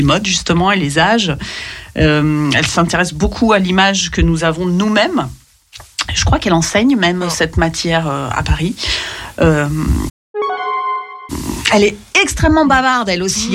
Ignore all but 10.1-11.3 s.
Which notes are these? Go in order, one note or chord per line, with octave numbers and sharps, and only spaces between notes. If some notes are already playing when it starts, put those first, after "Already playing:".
G#4
C#6
F#5
C6